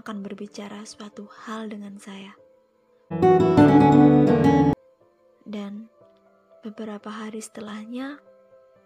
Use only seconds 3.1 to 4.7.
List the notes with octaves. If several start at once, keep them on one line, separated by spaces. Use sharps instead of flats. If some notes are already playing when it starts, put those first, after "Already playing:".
Already playing: F#2 E3
F#4
E4
D2 D3 D4
C#4
C#4
B3
E2 D3 A#3
C#4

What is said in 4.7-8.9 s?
Dan beberapa hari setelahnya,